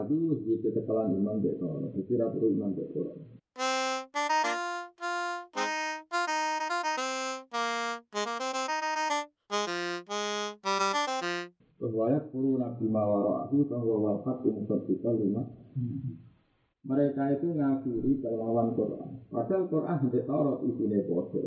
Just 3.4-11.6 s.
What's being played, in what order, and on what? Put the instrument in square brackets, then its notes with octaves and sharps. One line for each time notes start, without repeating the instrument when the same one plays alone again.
[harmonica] C4
D4
D#4
A#3 D4 F4
F4
G#3 C4 D#4
F4
D#4
D#4
F4
D#4
C4
A#3
G#3
A#3
C4
C4
D#4
D#4
D#4
D4
G#3
F3
G#3
G3
G3
D4
C4
F3